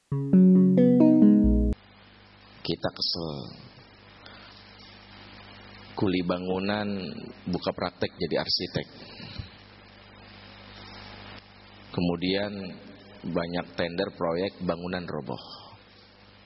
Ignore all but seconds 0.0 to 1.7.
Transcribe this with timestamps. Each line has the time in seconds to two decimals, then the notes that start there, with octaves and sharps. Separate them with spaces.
0.12 C#3
0.33 F#3
0.55 C#3
0.78 B3
1.00 D#4
1.22 G#3
1.44 A#1